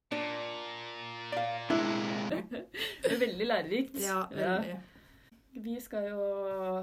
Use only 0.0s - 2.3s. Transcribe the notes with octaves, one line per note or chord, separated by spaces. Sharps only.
A#2 D4
D5 F5
C3 G#3 D4 E4